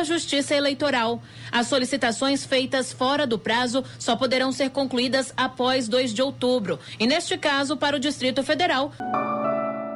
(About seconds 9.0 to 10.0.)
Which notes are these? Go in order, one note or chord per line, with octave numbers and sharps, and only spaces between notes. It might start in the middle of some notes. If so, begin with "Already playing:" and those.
Already playing: C#2 B2 A3 C#4 F#5 F#6
D5 D6
E5 E6